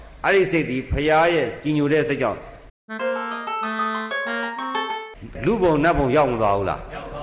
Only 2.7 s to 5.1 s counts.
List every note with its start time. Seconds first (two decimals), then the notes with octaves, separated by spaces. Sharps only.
2.90 A3
2.99 A#3 C5
3.16 A4
3.31 D#5
3.47 A4
3.63 A3 D#6
3.79 D#6
3.95 C6
4.11 C#5
4.27 A#3 A#5
4.43 A#5
4.58 C4 C#6
4.75 A4
4.90 A4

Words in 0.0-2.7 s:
အဲ့ဒီစိတ်ဒီဖရာရဲ့ကြည်ညိုတဲ့စိတ်ကြောင့်